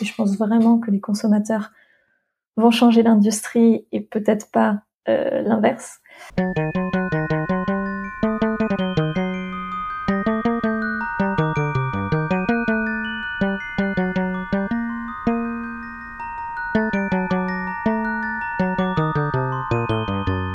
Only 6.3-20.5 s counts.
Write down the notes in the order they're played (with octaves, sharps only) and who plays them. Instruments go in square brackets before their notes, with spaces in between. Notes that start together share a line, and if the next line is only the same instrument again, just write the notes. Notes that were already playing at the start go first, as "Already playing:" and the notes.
[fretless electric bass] F#3 [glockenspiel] A6
[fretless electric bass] D#3 [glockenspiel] D#7
[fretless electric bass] F#3 [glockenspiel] C6
[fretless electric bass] F#3 [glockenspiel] F#6
[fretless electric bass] D#3 [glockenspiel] A#6
[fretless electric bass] D#3 [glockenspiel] C6
[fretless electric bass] F#3 [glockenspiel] C6
[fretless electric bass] G3 [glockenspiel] F#6
[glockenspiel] A6
D7
[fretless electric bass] A3 [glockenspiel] D#6
[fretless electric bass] A3 [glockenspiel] F#6
[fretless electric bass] A3 [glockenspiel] D#7
[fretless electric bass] G3
[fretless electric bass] F#3 [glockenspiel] G7
[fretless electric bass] D#3 [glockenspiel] G6
[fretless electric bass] F#3 [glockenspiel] C7
[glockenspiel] D7
D#6
D#6
G6
[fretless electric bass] G3 [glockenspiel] A#6
[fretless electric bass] A3 [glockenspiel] D6
[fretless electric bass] A#3 [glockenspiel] D6
[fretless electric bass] A3 [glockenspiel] G6
[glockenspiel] F#6
A#5
[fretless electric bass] G3 [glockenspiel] A#5
[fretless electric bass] D#3 [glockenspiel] D6
[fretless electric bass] D3 [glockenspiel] D7
[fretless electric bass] C3 [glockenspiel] D6
[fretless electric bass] G2 [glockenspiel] D6
[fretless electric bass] D#3 [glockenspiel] G6
[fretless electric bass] F#3 [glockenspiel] D#7
[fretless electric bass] A#3 [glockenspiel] F#6
[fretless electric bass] A3 [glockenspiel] F#6
[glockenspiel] A6
F#7
F#6
[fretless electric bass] G3 [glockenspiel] F#6
[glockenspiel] C7
[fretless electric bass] G3 [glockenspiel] F#6
[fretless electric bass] F#3 [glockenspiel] A6
[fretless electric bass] F#3 [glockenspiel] A#5
[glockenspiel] D6
[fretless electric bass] G3 [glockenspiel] G6
[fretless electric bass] A#3 [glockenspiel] A#6
[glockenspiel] C6
D#6
[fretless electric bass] A#3 [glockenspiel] D#7
[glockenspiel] G6
G6
A#6
A#6
A#5
A#5
F#6
[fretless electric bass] A3 [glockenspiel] A6
[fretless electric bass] G3 [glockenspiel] D7
[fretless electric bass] F#3 [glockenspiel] A5
[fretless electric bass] F#3 [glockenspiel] D6
[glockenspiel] A#6
A#5
[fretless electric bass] A3 [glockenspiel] A#5
[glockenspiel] F#6
A6
A#5
[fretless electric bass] F#3 [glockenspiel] A#5
[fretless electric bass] F#3 [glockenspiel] D6
[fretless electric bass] D#3 [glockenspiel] D#6
[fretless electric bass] D3 [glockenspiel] G6
[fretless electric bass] C3 [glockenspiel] A5
[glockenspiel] C6
[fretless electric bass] A#2 [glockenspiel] D#7
[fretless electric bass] A2 [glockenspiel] G7
[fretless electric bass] G2 [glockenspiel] D#6
[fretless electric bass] F#2 [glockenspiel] A6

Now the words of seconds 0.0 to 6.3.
Et je pense vraiment que les consommateurs vont changer l'industrie et peut-être pas euh, l'inverse.